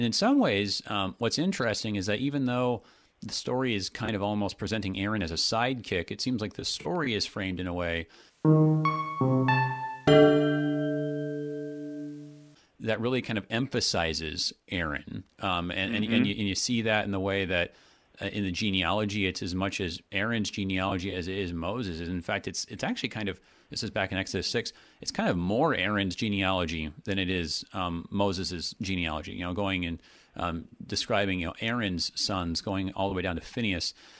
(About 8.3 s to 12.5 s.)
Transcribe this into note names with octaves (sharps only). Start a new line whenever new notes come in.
D#3
C#6
C3
A5
D3 D4 A4 D#5 G6 G7